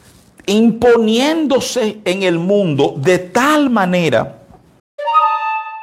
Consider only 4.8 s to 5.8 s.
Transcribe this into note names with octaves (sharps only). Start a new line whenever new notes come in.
D5
A#5
D#6
A5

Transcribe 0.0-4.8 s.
imponiéndose en el mundo de tal manera